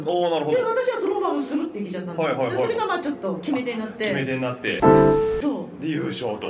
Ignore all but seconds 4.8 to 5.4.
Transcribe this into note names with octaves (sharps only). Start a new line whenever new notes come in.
D3 G3 C4 E4 A4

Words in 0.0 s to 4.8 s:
で私はそのままスルっていけちゃったんですよ、はいはいそれがまあちょっと決め手になって決め手になって。